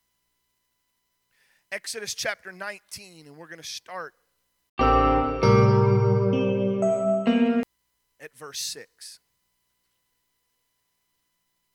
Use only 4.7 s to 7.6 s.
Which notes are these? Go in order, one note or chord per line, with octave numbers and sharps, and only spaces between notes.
A1 D3 C4 G4 A#4 E6
A2 C3 G3 A#4
C4
E5
A#3 B3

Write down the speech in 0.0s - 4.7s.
Exodus chapter 19, and we're going to start